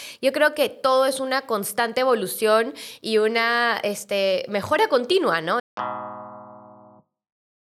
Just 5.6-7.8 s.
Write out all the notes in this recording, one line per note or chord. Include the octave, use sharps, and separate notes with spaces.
G#2 B2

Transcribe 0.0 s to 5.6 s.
yo creo que todo es una constante evolución y una este, mejora continua, ¿no?